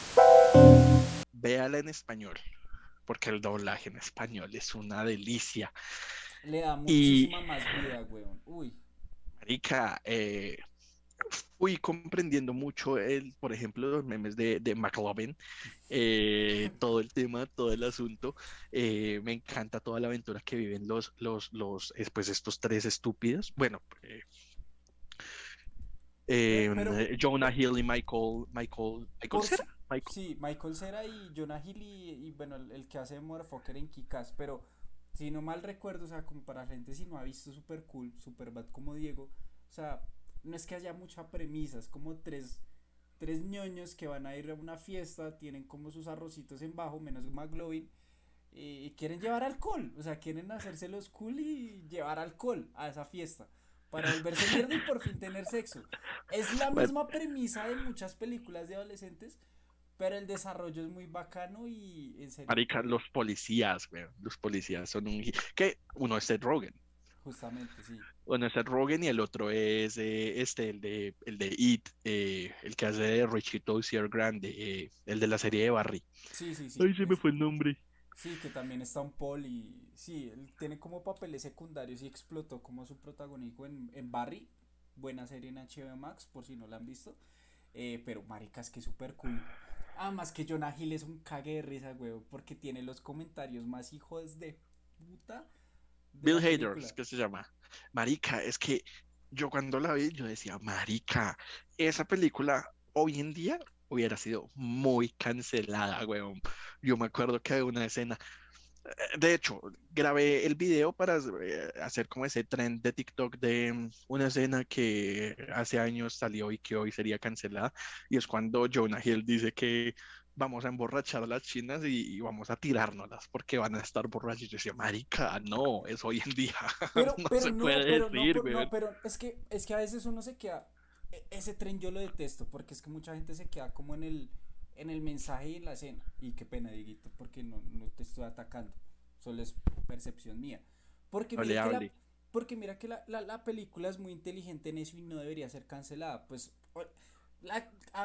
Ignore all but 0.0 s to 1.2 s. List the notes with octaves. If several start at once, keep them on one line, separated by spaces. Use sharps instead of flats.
B4 C5 E5 F#5 G5
E2 B2 C4 D4 C5 F#5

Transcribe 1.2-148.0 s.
véala en español, porque el doblaje en español es una delicia. Le da muchísima más vida, weón. Uy. Marica, eh, fui comprendiendo mucho el, por ejemplo, los memes de, de McLovin, eh, todo el tema, todo el asunto. Eh, me encanta toda la aventura que viven los, los, los, pues estos tres estúpidos. Bueno, eh, Jonah Hill y Michael, Michael, Michael Cera. Sí, Michael Cera y Jonah Hill y, bueno, el, que hace Motherfucker en Kikas, pero si no mal recuerdo, o sea, como para gente si no ha visto Super Cool, Super Bad como Diego, o sea, no es que haya mucha premisa, es como tres, tres ñoños que van a ir a una fiesta, tienen como sus arrocitos en bajo, menos McLovin, y quieren llevar alcohol, o sea, quieren hacerse los cool y llevar alcohol a esa fiesta para volverse mierda y por fin tener sexo. Es la misma premisa de muchas películas de adolescentes, pero el desarrollo es muy bacano y en serio. Marica, los policías, güey, los policías son un... que uno es Seth Rogen. Justamente, sí. Bueno, es el Rogen y el otro es eh, este, el de, el de It, eh, el que hace de Richie Tozier Grande, eh, el de la serie de Barry. Sí, sí, sí. Ay, se me fue el nombre. Sí, que también está un Paul y sí, él tiene como papeles secundarios y explotó como su protagónico en, en Barry, buena serie en HBO Max, por si no la han visto. pero maricas que súper cool. Además que Jonah Hill es un cague de risa, güey, porque tiene los comentarios más hijos de puta Bill Hader, que se llama. Marica, es que yo cuando la vi, yo decía, Marica, esa película hoy en día hubiera sido muy cancelada, weón. Yo me acuerdo que una escena. Eh, de hecho, grabé el video para eh, hacer como ese trend de TikTok de mm, una escena que hace años salió y que hoy sería cancelada. Y es cuando Jonah Hill dice que vamos a emborrachar a las chinas y, vamos a tirárnoslas porque van a estar borrachas. Y yo decía, marica, no, es hoy en día. Pero, no se puede pero, decir, no, pero es que, es que a veces uno se queda, ese tren yo lo detesto porque es que mucha gente se queda como en el, en el mensaje y en la escena. Y qué pena, Dieguito, porque no, no te estoy atacando, solo es percepción mía. Porque mira, que, la, porque mira que la, la, la película es muy inteligente en eso y no debería ser cancelada. Pues a